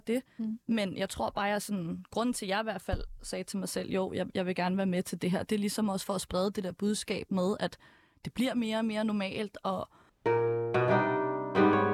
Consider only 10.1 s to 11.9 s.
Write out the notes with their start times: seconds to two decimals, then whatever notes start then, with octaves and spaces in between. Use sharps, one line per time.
10.26 A#2 A#4
10.74 B2 B3
10.88 C3 G3 D4 D#4
11.55 G#2 G3 B3 C4
11.73 C#5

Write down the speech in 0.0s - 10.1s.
det. Mm. Men jeg tror bare, jeg sådan, grunden til, at jeg i hvert fald sagde til mig selv, jo, jeg, jeg vil gerne være med til det her, det er ligesom også for at sprede det der budskab med, at det bliver mere og mere normalt, og